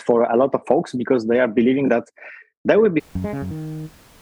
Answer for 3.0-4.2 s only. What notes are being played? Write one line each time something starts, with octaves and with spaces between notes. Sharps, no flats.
F#2
G#3
C#3
F#2
D#3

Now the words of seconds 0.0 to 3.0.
for a lot of folks because they are believing that there will be